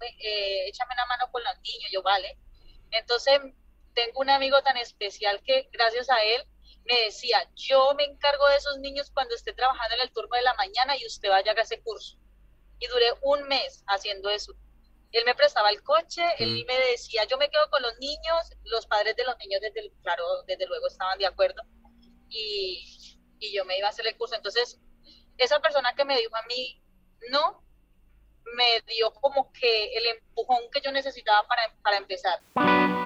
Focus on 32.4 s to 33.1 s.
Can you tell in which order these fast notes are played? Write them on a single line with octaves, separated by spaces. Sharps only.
B3 D4 F#3 B4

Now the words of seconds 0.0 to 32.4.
eh, échame una mano con los niños, yo vale. Entonces tengo un amigo tan especial que gracias a él me decía, yo me encargo de esos niños cuando esté trabajando en el turno de la mañana y usted vaya a ese curso y duré un mes haciendo eso. Él me prestaba el coche, él me decía, yo me quedo con los niños, los padres de los niños, desde, claro, desde luego estaban de acuerdo, y, y yo me iba a hacer el curso. Entonces, esa persona que me dijo a mí, no, me dio como que el empujón que yo necesitaba para, para empezar.